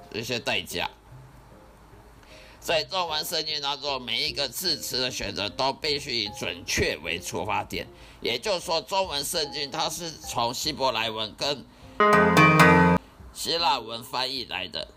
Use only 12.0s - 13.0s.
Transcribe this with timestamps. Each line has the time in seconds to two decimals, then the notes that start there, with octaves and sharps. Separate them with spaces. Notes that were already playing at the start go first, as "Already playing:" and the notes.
Already playing: G#3
12.13 F2
12.37 D#3
12.59 F2